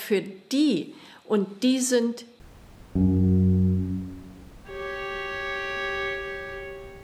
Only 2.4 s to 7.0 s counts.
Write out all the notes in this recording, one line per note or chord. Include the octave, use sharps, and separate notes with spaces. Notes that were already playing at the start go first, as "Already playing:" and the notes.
F#2
G4 C#5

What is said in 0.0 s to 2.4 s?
für die, und die sind